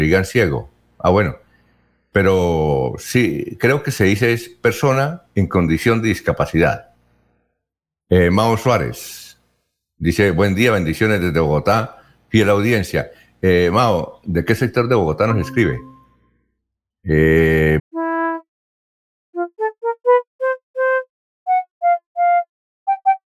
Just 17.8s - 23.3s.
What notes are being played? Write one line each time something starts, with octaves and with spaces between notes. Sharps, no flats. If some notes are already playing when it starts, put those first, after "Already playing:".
E4
F4
A4
A#4
B4
C5
C5
F#5
F5
F5
G5
G5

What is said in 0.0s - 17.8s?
digan ciego. Ah, bueno. Pero sí, creo que se dice es persona en condición de discapacidad. Mao Suárez dice, buen día, bendiciones desde Bogotá, fiel audiencia. Mao, ¿de qué sector de Bogotá nos escribe? Eh,